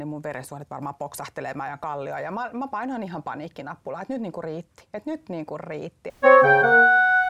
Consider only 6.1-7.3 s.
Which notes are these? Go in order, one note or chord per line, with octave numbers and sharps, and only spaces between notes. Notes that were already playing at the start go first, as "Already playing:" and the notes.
C4 C#5
C#3 G5
A#3 F#5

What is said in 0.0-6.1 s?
niin mun verensuonet varmaan poksahtelee, mä ajan kallioa. Ja mä, mä painoin ihan paniikkinappulaa, että nyt niin kuin riitti. Että nyt niin kuin riitti.